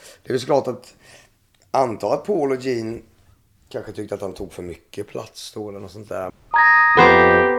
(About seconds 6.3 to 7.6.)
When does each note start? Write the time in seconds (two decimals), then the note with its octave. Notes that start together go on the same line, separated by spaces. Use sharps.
6.54 A#5 D#6 G#6 A#6
6.97 F2 B3 G4 A4 C5 A#5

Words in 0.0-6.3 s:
Det är väl såklart att... Anta att Paul och Gene kanske tyckte att han tog för mycket plats då eller något sånt där.